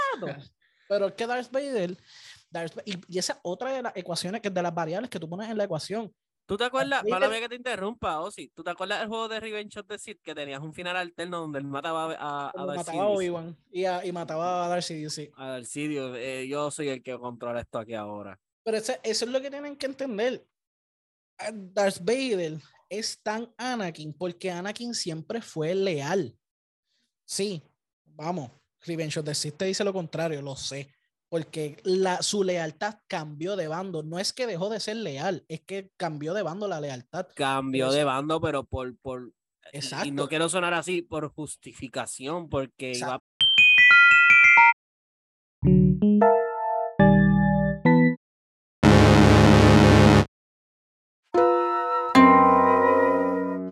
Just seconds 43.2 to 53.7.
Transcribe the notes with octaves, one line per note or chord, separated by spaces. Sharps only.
G7
D#7
B6
F6
E7
D7
C7
A#5
C2 D3 F#3
G#3
A#4 E5 F5 A5
B1 D#3 G3 D5 G#5 A6
E3 B3 B4 A5 B6
D2 G#2
F4 B4 A#5 E6
F#2 C4 A#4 B4 D#5